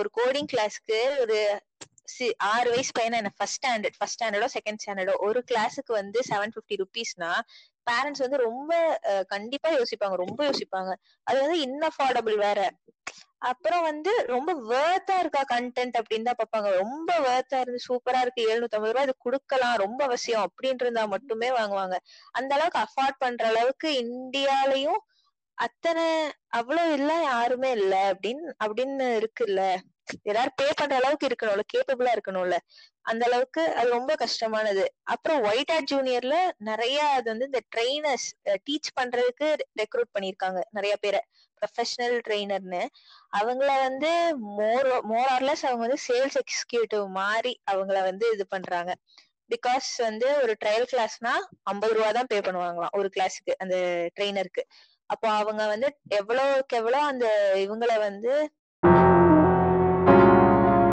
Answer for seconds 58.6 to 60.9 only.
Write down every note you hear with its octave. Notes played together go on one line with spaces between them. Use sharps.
F#1 F2 C3 F#3 F4
F#4
F4
D#4
F#4
C2 A#2 G#3 C#4 F4
F#4
F4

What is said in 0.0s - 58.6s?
ஒரு கோடிங் கிளாஸ்க்கு ஒரு சி- ஆறு வயசு பையனா என்ன? ஃபர்ஸ்ட் ஸ்டாண்டர்ட் ஃபர்ஸ்ட் ஸ்டாண்டர்டோ செகண்ட் ஸ்டாண்டர்டோ ஒரு கிளாஸுக்கு வந்து செவன் ஃபிஃப்டி ருபீஸ்னா பேரண்ட்ஸ் வந்து ரொம்ப அஹ், கண்டிப்பா யோசிப்பாங்க. ரொம்ப யோசிப்பாங்க. அது வந்து இன்அஃபோர்டபுள் வேற. அப்புறம் வந்து ரொம்ப வேர்த்தா இருக்கா கண்டென்ட் அப்படின்னு தான் பார்ப்பாங்க. ரொம்ப வேர்த்தா இருந்து சூப்பரா இருக்கு எழுநூத்தி ஐம்பது ரூபாய் இது கொடுக்கலாம் ரொம்ப அவசியம் அப்படின்னு இருந்தா மட்டுமே வாங்குவாங்க. அந்த அளவுக்கு அஃபோர்ட் பண்ற அளவுக்கு இந்தியாலயும் அத்தனை அவ்வளவு இல்ல யாருமே இல்ல அப்படின்னு அப்படின்னு இருக்குல்ல. எல்லாரும் பே பண்ற அளவுக்கு இருக்கணும்ல கேப்பபிளா இருக்கணும்ல. அந்த அளவுக்கு அது ரொம்ப கஷ்டமானது. அப்புறம் ஒயிட் ஹேட் ஜூனியர்ல நிறைய அது வந்து இந்த ட்ரெயினர்ஸ் டீச் பண்றதுக்கு ரெக்ரூட் பண்ணிருக்காங்க நிறைய பேரை. ப்ரொஃபஷனல் ட்ரெயினர்னு அவங்கள வந்து மோர் மோர் ஆர்லெஸ் அவங்க வந்து சேல்ஸ் எக்ஸிக்யூட்டிவ் மாதிரி அவங்கள வந்து இது பண்றாங்க. பிகாஸ் வந்து ஒரு ட்ரையல் கிளாஸ்னா ஐம்பது ரூபா தான் பே பண்ணுவாங்களாம் ஒரு கிளாஸுக்கு அந்த ட்ரெயினருக்கு அப்போ அவங்க வந்து எவ்வளவுக்கு எவ்வளவு அந்த இவங்கள வந்து